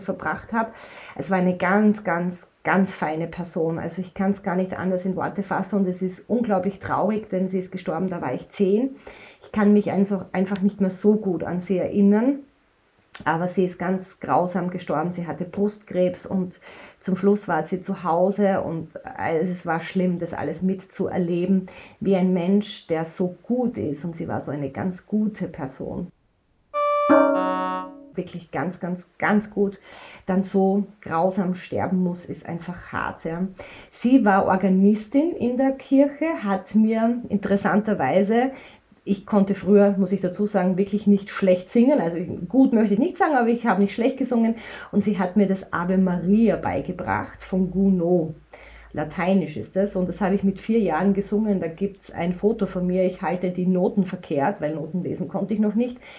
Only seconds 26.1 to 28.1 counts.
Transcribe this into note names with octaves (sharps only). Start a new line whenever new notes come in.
D5
C#4 D#4
F#3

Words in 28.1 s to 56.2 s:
wirklich ganz, ganz, ganz gut, dann so grausam sterben muss, ist einfach hart. Ja. Sie war Organistin in der Kirche, hat mir interessanterweise ich konnte früher, muss ich dazu sagen, wirklich nicht schlecht singen. Also gut möchte ich nicht sagen, aber ich habe nicht schlecht gesungen. Und sie hat mir das Ave Maria beigebracht von Gounod. Lateinisch ist das. Und das habe ich mit vier Jahren gesungen. Da gibt es ein Foto von mir. Ich halte die Noten verkehrt, weil Noten lesen konnte ich noch nicht.